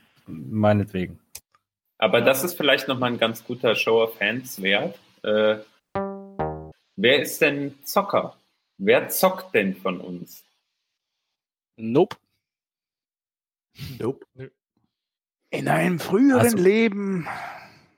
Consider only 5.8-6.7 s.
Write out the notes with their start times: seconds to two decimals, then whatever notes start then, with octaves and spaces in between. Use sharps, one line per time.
5.95 G3
6.39 D#2 D#3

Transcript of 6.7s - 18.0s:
wer ist denn Zocker? Wer zockt denn von uns? Nope. Nope. In einem früheren Also- Leben.